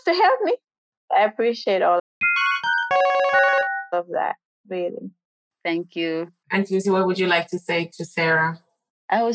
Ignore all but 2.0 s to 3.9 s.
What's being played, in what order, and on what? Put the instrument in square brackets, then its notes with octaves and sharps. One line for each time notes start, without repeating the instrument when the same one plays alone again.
[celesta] F6 C7 D#7
[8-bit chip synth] C#6 F#6
[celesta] A#5 F#6 [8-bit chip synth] G6
[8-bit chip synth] C#5 [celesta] F#5
[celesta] G5 F#6 A#6